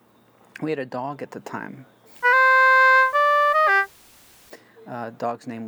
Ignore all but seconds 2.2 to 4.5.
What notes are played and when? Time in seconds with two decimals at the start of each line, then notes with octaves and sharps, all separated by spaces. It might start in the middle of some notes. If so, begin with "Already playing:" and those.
2.24 B4
2.33 C5
3.14 D5
3.54 D#5
3.68 G4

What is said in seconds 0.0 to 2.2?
we had a dog at the time.